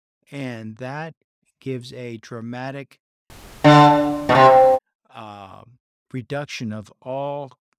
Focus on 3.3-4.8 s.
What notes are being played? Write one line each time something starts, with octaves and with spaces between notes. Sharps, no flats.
D3
B2
C3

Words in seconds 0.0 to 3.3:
and that gives a dramatic